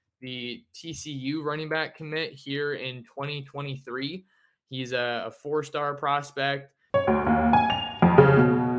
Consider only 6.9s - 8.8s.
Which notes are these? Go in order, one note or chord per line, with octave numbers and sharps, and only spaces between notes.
C#5
D2
D#2
G#5
F7
F2
C#3
B2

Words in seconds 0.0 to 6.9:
the TCU running back commit here in 2023. He's a, a four star prospect